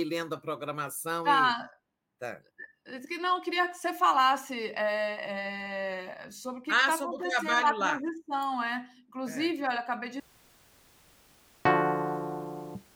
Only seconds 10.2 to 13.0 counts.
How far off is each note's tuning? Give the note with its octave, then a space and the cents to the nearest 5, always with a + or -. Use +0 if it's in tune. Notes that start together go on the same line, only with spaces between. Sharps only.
D3 +0 F3 +0 F#4 +0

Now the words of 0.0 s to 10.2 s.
lendo a programação. Tá. E... tá. Não, queria que você falasse é, é, sobre o que está ah, acontecendo na lá. transição. É. Inclusive, é. olha, acabei de